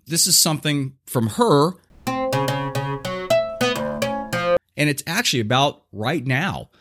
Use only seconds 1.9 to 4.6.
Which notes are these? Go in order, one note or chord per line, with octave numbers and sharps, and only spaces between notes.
C4
C#3
C#3
C#3
F#3
E5
B3
D2
C#4
F3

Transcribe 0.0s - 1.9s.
This is something from her,